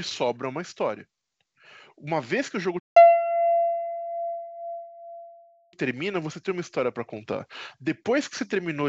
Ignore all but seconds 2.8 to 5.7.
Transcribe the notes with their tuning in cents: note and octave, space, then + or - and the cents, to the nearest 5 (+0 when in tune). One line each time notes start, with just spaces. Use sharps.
F5 -45